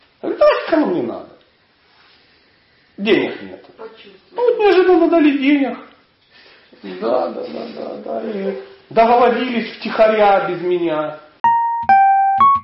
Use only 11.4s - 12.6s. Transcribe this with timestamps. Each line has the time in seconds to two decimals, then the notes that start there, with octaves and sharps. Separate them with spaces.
11.44 A#5
11.89 G5
12.40 C#6